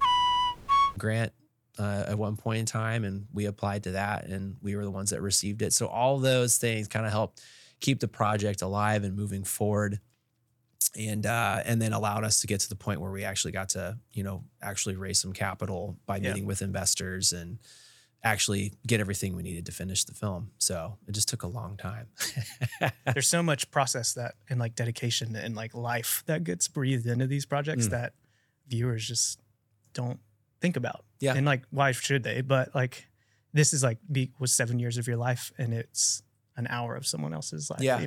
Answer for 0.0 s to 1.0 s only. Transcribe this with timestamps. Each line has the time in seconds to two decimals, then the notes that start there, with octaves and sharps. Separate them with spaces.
0.01 C#6
0.05 B5
0.69 C#6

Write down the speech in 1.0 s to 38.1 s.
grant uh, at one point in time, and we applied to that, and we were the ones that received it. So all those things kind of helped keep the project alive and moving forward, and uh, and then allowed us to get to the point where we actually got to you know actually raise some capital by Yeah. meeting with investors and actually get everything we needed to finish the film. So it just took a long time. There's so much process that and like dedication and like life that gets breathed into these projects Mm. that viewers just don't think about. Yeah. And like why should they? But like this is like be, was seven years of your life and it's an hour of someone else's life. Yeah. You